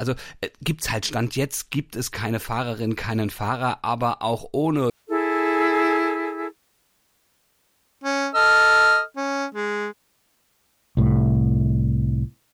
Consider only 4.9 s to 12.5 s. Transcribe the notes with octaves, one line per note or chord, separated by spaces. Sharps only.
E4 G#4 A4
C#4
A4 D#5 F6
C#4
G#3
C2 A2